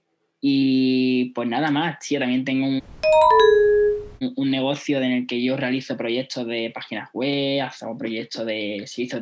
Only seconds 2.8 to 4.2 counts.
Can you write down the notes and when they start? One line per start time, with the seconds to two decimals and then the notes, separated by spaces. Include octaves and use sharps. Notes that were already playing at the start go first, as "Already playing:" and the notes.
3.03 D#5
3.12 A#5
3.22 B5
3.31 A4
3.40 G#4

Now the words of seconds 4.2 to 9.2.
un, negocio en el que yo realizo proyectos de páginas web, hago proyectos de servicios